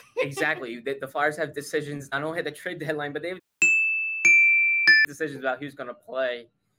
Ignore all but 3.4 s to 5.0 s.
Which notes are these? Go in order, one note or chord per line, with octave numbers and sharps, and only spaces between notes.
E7
D7
A6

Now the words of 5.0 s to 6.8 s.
decisions about who's going to play,